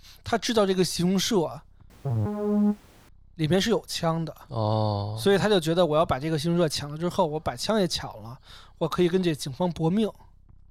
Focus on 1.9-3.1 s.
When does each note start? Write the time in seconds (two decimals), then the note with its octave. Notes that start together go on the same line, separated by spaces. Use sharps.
2.05 C#3
2.10 A#2
2.15 A2
2.20 G#2
2.26 G#3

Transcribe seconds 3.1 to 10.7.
里面是有枪的，哦，所以他就觉得我要把这个信用社抢了之后，我把枪也抢了，我可以跟这警方搏命，